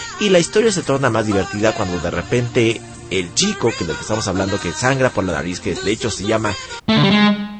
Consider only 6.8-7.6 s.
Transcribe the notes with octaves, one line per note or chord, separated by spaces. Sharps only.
A3
D3
G3
G#3